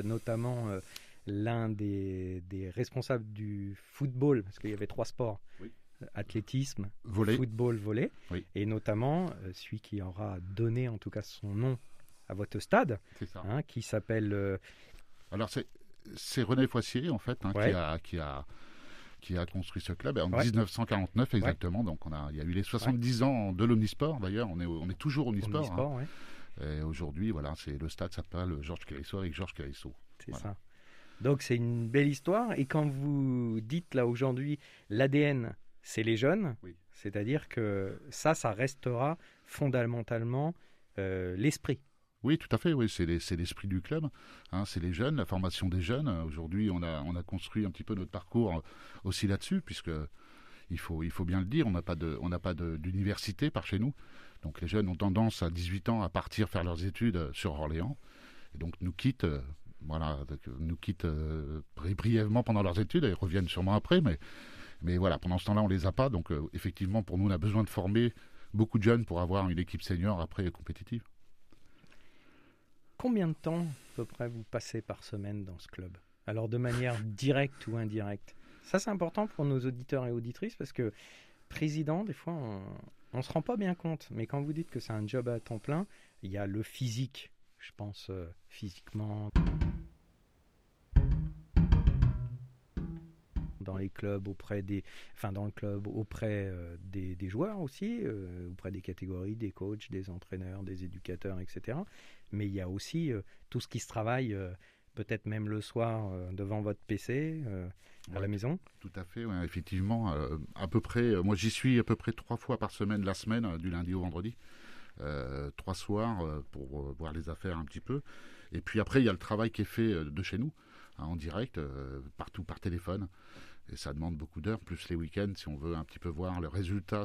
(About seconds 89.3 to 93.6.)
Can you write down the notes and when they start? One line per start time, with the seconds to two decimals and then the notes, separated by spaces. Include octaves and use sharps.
89.36 E3
89.46 D#3
89.61 E3
90.96 C#3
91.11 D#3
91.57 E3
91.72 D#3
91.87 C#3
92.02 B2
92.77 E3
93.36 D#3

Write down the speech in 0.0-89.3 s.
notamment l'un des, des, responsables du football parce qu'il y avait trois sports. Athlétisme, football, volley, et notamment celui qui aura donné en tout cas son nom à votre stade, hein, qui s'appelle. Alors c'est René Foissier en fait hein, qui a qui a qui a construit ce club en 1949 exactement. Donc on a, il y a eu les 70 ans de l'omnisport d'ailleurs. On est, on est toujours omnisport. Hein. Et aujourd'hui, voilà, c'est le stade s'appelle Georges Clérisseau avec Georges Clérisseau. C'est ça. Donc c'est une belle histoire. Et quand vous dites là aujourd'hui, l'ADN, c'est les jeunes. C'est-à-dire que ça, ça restera fondamentalement euh, l'esprit. Oui, tout à fait. Oui, c'est l'esprit du club. Hein, c'est les jeunes, la formation des jeunes. Aujourd'hui, on a, on a construit un petit peu notre parcours aussi là-dessus, puisque il faut, il faut bien le dire, on n'a pas de, on n'a pas d'université par chez nous. Donc les jeunes ont tendance à 18 ans à partir faire leurs études sur Orléans, et donc nous quittent, euh, voilà, nous quittent euh, brièvement pendant leurs études, et reviennent sûrement après, mais, mais voilà, pendant ce temps-là, on les a pas. Donc euh, effectivement, pour nous, on a besoin de former beaucoup de jeunes pour avoir une équipe senior après compétitive. Combien de temps, à peu près, vous passez par semaine dans ce club? Alors, de manière directe ou indirecte? Ça, c'est important pour nos auditeurs et auditrices parce que, président, des fois, on ne se rend pas bien compte. Mais quand vous dites que c'est un job à temps plein, il y a le physique je pense euh, physiquement